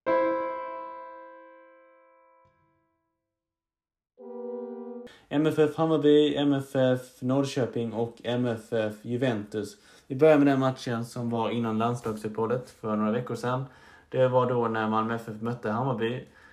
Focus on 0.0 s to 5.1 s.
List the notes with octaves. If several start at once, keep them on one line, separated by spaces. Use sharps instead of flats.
E4 C5
A#3 B3 G4 B4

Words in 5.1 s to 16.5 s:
MFF Hammarby, MFF Norrköping och MFF Juventus. Vi börjar med den matchen som var innan landslagsuppehållet för några veckor sedan. Det var då när Malmö FF mötte Hammarby.